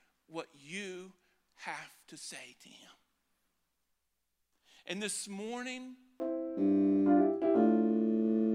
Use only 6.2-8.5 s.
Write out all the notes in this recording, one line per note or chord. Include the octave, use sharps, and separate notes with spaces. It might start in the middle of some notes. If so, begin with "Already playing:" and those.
Already playing: C4 E4
G2
D4 F4
E4 G4
E4 G4
A2 D4 F4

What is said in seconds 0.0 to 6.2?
what you have to say to him. And this morning,